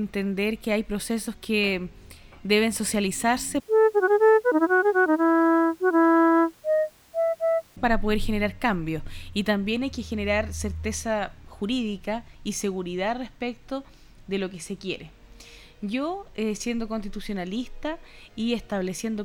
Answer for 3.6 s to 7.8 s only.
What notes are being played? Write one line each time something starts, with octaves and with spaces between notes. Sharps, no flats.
A4
G#4
F#4
G#4
A4
B4
D#4
E4
F#4
G#4
F#4
D#4
E4
F#4
E4
D#5
E5
E5